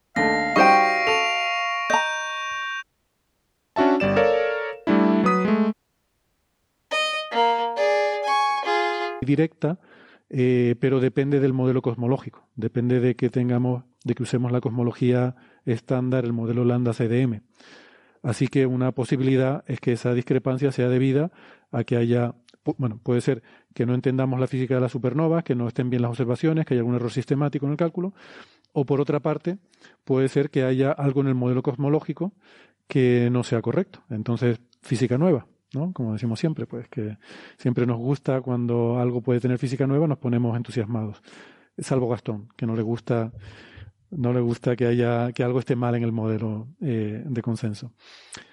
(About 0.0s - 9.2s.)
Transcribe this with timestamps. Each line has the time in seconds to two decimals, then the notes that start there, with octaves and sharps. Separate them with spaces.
0.16 D#2 A3 D4 F5 A#6
0.56 G3 D#4 F#4 C5 D#5 G5 C#6 D7
1.07 A4 C#6 F7
1.90 D#5 A#5 G6
3.76 C#4 D4 F#4 E5 A5
4.00 G1 G3 D5 E7
4.16 A4 A#4 C#5 D5 F5
4.87 G3 A3 D4 E4
5.24 F#3 B4 D#6 B6
5.45 G#3 A3
6.91 D#5
7.32 A#3
7.76 G#4 D5
8.23 G#5 C#6
8.65 F4 G#4